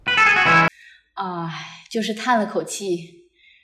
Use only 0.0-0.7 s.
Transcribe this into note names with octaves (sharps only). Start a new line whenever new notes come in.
B4
A4
G#4
F#4
E3 G#3 C#4 E4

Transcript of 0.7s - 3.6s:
唉，就是叹了口气，